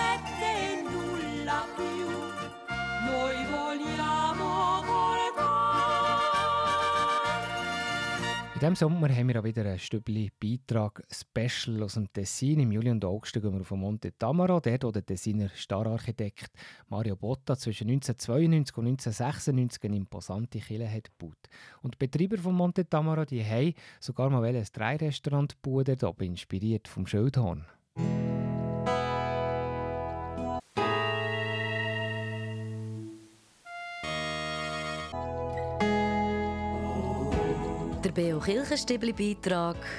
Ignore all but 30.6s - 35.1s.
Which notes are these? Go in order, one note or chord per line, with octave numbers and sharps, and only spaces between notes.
A2 G#4 E5 A#5
F5
D#2 D#5 C#6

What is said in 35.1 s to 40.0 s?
Der Beo Kirchenstibli Beitrag